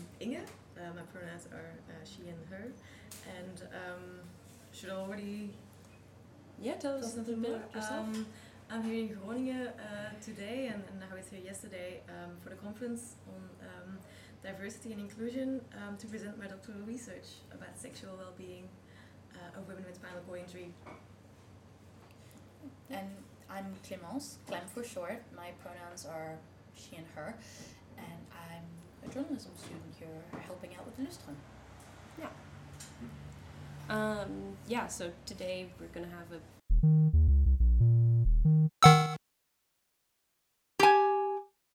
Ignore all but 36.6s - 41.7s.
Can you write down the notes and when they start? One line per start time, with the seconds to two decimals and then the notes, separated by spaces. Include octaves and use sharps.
36.70 D#1
36.83 D#3
37.13 D#2
37.28 C#2
37.46 C2
37.60 A#1
37.80 A#2
38.25 D#1
38.45 D#3
38.83 D#3 F#5 E6
40.79 G4 G#5